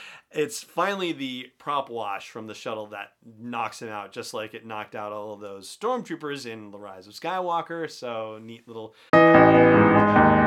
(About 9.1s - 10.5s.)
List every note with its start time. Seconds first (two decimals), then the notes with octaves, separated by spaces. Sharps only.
9.13 E3 D#5
9.34 A1
9.54 B3
9.74 G#2
9.95 G#3
10.16 D#2